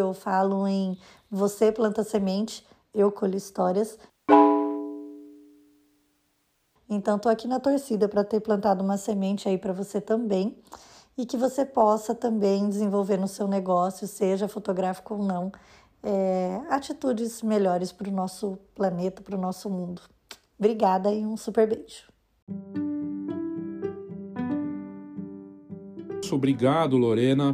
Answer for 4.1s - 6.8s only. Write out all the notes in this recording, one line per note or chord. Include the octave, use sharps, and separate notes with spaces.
D4 G#4 C5 E5 G#5 B5